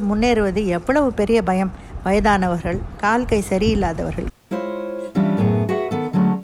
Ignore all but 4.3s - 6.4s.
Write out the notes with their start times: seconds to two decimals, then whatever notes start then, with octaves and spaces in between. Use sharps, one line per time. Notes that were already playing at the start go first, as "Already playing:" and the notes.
4.51 G#3 E4 F4 C5 C#5
5.15 E3 G3 C#4 D4 E4 F4
5.37 F#2 A2 B3 G#4
5.69 F#4 G#4 B4 E5 F#5
5.91 D#3 B3 A4
6.13 D3 F#3 G#3 A3 C#4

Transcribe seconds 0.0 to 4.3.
முன்னேறுவது எவ்வளவு பெரிய பயம். வயதானவர்கள் கால் கை சரியில்லாதவர்கள்